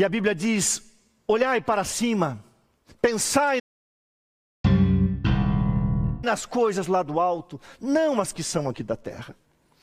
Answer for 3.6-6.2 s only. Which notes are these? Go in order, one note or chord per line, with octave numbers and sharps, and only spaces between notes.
C2 F#2 G3
D#1 C2 G#2